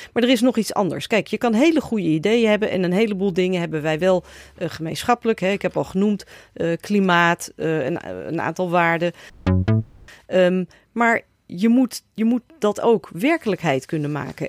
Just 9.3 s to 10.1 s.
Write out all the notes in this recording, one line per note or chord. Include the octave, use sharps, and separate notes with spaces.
F#2
A2